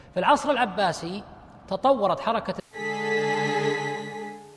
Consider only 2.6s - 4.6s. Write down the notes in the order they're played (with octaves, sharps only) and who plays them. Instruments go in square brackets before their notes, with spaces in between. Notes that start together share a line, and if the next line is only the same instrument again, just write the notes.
[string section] D3 G#3 G#4 A4 B6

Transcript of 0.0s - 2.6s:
في العصر العباسي تطورت حركة